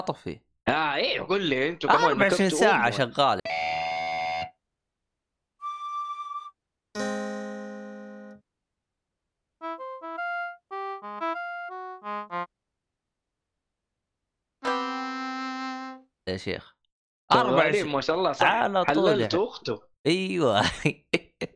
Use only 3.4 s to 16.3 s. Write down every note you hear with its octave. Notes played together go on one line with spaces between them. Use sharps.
E5 F#5
D6
G#3 C4
E4
C5
E4
F5
G4
G#3
E4
F5
F#4
G#3
F3
B3 C4 G4